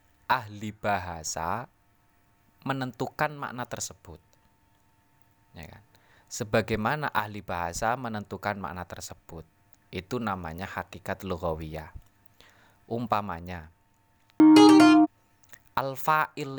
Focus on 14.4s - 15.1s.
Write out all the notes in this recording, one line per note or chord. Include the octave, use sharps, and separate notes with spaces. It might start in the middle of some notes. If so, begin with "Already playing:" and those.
Already playing: D#3 A#3 D#4
G#4
G4
F4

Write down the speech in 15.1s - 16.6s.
al-fa'il